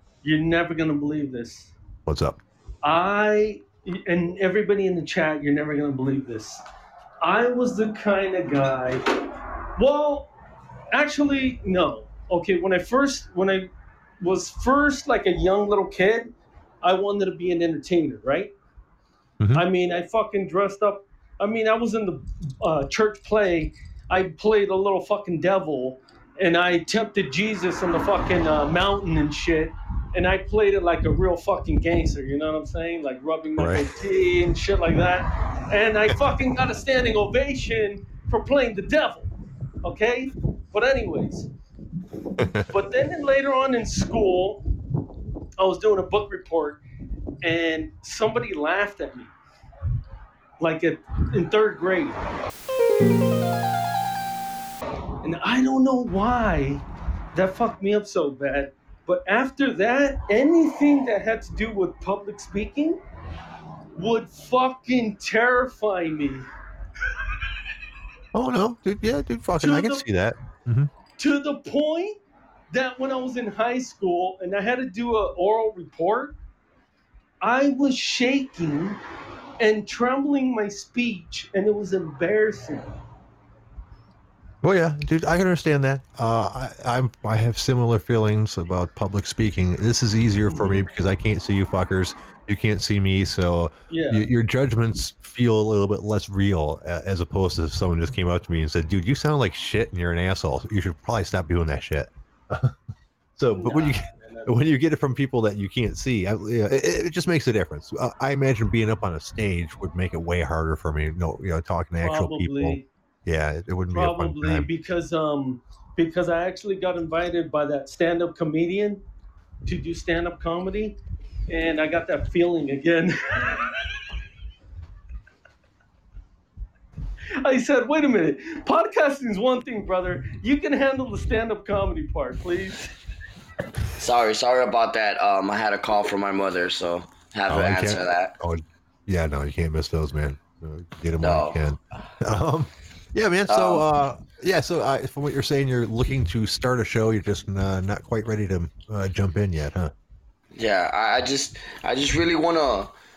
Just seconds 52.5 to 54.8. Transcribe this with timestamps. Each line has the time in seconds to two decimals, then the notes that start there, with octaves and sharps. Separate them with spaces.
52.69 C5
52.79 A#4
52.90 G#4
53.00 A#2 F3 A#3 G4
53.10 A#4
53.21 C5
53.31 D#5
53.42 F5
53.53 G#5
53.63 G5
53.73 F5
53.84 G#5
53.94 G5
54.05 G5
54.15 G5